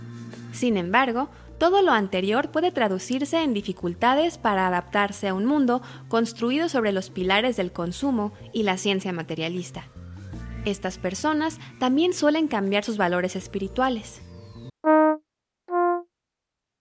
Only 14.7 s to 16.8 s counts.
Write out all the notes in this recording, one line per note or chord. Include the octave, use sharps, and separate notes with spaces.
D#4
F4